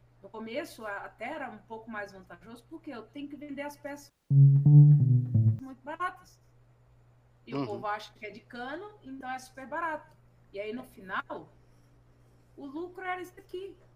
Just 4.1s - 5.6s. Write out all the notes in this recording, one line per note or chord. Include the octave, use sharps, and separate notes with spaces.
C#3
D3
B2
A2